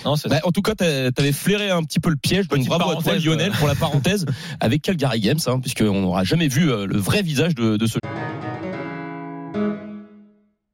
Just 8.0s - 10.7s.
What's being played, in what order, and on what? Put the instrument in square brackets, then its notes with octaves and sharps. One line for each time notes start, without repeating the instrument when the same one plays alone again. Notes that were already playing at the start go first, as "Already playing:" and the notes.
[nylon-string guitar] C#3 E3
B2 D#3
C#3
B2 D#3
E3
F#3
C#3 E3
E3 G#3